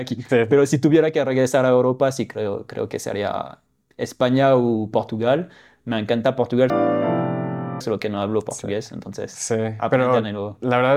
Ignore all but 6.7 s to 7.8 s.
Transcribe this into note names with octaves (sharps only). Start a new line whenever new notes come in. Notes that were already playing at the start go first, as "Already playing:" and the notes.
Already playing: A2 E3 G3 B3 D4 D5 F5
C3 F3 A3 E4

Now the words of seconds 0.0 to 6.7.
aquí. Pero si tuviera que regresar a Europa, sí creo, creo que sería España o Portugal. Me encanta Portugal,